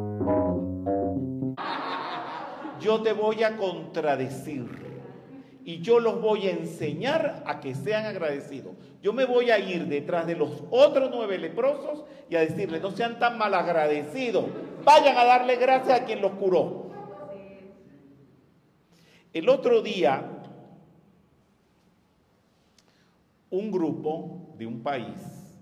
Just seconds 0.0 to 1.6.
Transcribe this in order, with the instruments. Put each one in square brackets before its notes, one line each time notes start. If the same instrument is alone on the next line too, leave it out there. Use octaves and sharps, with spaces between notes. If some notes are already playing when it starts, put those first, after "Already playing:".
Already playing: [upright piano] G#2
F#2
[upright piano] G2 [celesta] G4 B4 D#5 G#5 B5
[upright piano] F#2
F2
F#2
[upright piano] G2 [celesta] B4 D5 F5
[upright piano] F#2
C3
C3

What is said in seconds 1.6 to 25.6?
Yo te voy a contradecir y yo los voy a enseñar a que sean agradecidos. Yo me voy a ir detrás de los otros nueve leprosos y a decirles, no sean tan mal agradecidos, vayan a darle gracias a quien los curó. El otro día, un grupo de un país